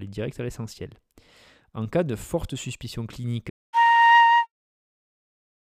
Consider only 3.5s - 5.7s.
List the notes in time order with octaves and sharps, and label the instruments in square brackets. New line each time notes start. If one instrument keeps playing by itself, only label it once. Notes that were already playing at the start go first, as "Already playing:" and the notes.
[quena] A#5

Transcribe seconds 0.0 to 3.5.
aller direct à l'essentiel. En cas de forte suspicion clinique